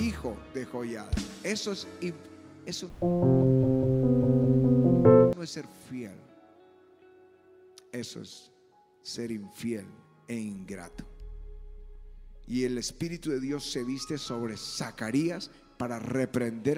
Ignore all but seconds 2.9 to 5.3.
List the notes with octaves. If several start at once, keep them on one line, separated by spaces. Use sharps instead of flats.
F3
C3
C3
C3
C3
B3
C3
C3
B3
F3
B2 A4 C5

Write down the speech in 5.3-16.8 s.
no es ser fiel. Eso es ser infiel e ingrato. Y el Espíritu de Dios se viste sobre Zacarías para reprender